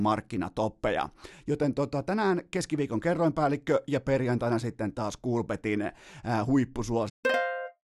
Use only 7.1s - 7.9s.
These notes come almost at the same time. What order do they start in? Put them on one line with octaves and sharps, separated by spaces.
C5 D#5 F5